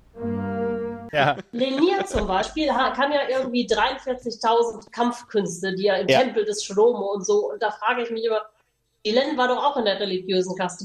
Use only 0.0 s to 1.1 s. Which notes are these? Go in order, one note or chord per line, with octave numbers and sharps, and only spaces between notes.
G2 A#3